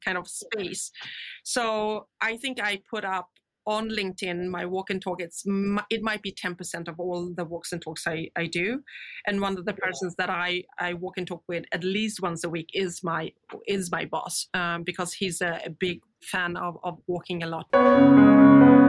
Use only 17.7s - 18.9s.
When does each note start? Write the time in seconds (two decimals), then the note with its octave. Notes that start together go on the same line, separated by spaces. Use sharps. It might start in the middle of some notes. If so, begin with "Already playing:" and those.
17.73 B3 C#5
17.95 C#3
18.17 G#3
18.39 C#3
18.61 B3